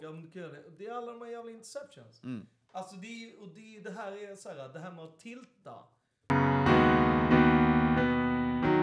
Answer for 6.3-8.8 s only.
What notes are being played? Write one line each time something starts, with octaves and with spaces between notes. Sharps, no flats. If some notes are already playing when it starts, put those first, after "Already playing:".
Already playing: F#2 C#3 B3
D#2 D#3 G#3 B3 F#4
D#2 D#3 B3 F#4
B2 B3
D#3 F#3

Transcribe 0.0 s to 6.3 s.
Ja men du kan göra det. Det är alla de här jävla interceptions. Alltså det är, och det, det här är så här, det här med att tilta.